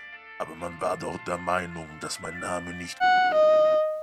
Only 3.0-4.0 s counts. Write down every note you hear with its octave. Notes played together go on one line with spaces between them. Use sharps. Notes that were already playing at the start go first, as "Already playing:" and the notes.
Already playing: F#5
D#5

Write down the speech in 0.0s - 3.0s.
Aber man war dort der Meinung, dass mein Name nicht